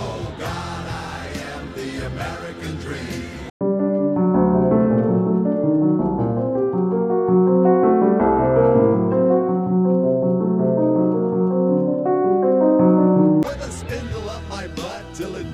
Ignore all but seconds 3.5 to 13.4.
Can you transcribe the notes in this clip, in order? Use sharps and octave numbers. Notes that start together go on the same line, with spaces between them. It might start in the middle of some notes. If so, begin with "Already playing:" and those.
G3
D4
D3
F#3
D2
C3
A3
A#2
F#3
A3
D4
D#3
F#3
C2
A#2
C4
G4
F#3
A#3
F#4
F#3
C4
F#4
A3
G3
C2
C3
A#3
A2
F#3
C4
F#4
F#3
F#3
C4
C3
F#3
A3
C3
D#4
F#3
A#3
F#3
C4
D3
D4
F#4
G3
C4
D#4
F#3
D4
D#3